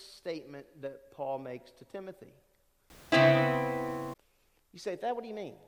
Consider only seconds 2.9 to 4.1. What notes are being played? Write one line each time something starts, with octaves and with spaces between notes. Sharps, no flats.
C#3 B3 C4 E4